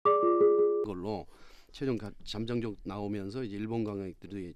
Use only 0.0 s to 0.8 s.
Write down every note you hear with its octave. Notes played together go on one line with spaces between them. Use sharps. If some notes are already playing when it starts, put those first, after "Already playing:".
G#4 D5 D6
F4
G#4
G#4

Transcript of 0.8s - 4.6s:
걸로 최종 가- 잠정적 나오면서 이제 일본 관광객들이